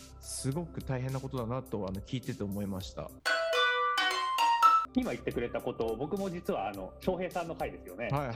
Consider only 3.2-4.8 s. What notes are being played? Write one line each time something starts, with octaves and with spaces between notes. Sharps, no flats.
E5 F#6
B4 D6
F#4
C6
A#5
E6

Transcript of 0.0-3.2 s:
すごく大変なことだなとあの聞いてて思いました。